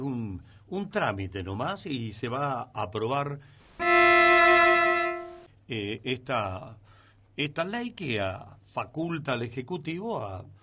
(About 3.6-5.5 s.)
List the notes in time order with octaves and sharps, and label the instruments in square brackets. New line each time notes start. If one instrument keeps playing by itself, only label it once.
[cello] F4 E5